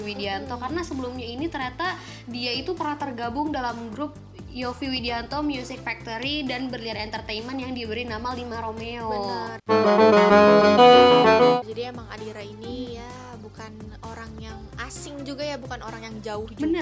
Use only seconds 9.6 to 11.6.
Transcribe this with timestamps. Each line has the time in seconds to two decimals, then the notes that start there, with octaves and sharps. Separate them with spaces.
9.68 G#2 A3
9.84 F#3 G#3
9.98 G#2 A3
10.12 F#3 G#3
10.31 F#2 G#3
10.46 C#3 E3
10.62 F#2 G#3
10.77 C#3 E3 B3
10.93 F#2
11.09 C#3 E3
11.23 F#2 A3
11.39 C#3 E3 B3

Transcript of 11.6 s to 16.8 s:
Jadi emang Adira ini ya bukan orang yang asing juga ya, bukan orang yang jauh Bener.